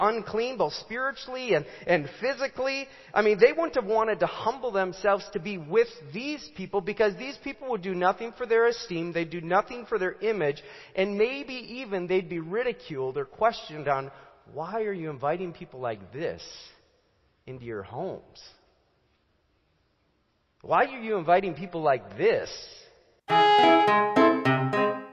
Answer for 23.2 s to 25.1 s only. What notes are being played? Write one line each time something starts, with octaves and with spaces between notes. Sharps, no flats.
E3 G#4
B3 E4
G#3
C4 E4 A4
C3
G#3 C4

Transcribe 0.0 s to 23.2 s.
unclean, both spiritually and, and physically. I mean, they wouldn't have wanted to humble themselves to be with these people because these people would do nothing for their esteem, they'd do nothing for their image, and maybe even they'd be ridiculed or questioned on why are you inviting people like this into your homes? Why are you inviting people like this